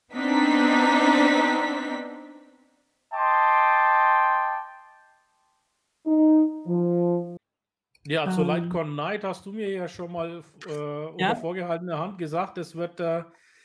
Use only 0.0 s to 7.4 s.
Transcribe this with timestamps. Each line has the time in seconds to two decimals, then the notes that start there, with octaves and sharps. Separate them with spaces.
0.13 B3 C4 D4 D#4 B6
3.14 D#5 G5 A5 C6 D6
6.07 D#4
6.67 F3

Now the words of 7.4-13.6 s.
Ja, zur ähm, Lightcon Night hast du mir ja schon mal äh, ja? vorgehaltener Hand gesagt, es wird äh,